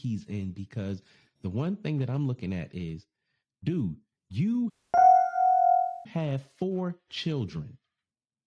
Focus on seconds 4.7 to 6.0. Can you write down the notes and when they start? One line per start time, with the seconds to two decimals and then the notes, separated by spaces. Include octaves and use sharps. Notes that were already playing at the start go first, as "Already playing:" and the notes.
4.94 F5 F#5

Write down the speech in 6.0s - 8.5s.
have four children.